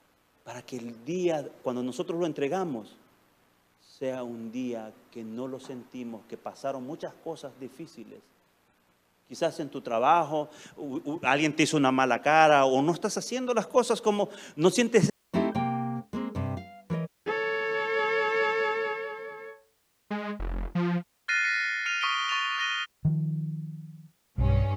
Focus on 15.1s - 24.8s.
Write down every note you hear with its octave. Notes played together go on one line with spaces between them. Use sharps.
A3 C4 D#4 E4 G4 A4
C3 A#3 G5
G#3 A#3 C4
G2 C3
F5
E3 A#4 C#5 D#5
A4 C#5
G#3
F1
F3
F6 F#6 A6 A#6 C7 D#7
A#6 B6 C#7 D#7
F6 C#7 D#7 F7
C#6 D#6 B6 D7 G7
C#6 A6 D#7 F7
D#6 F#6 A#6 D#7 G7
D#3 F3
B1 G2 C#4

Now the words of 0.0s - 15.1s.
para que el día, cuando nosotros lo entregamos, sea un día que no lo sentimos, que pasaron muchas cosas difíciles. Quizás en tu trabajo alguien te hizo una mala cara o no estás haciendo las cosas como no sientes